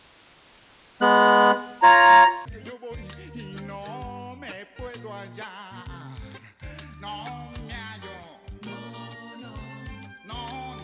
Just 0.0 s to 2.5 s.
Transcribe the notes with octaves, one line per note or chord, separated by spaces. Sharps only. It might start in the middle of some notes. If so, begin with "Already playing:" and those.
G#3 B3 F#6
F4 C#5 A#5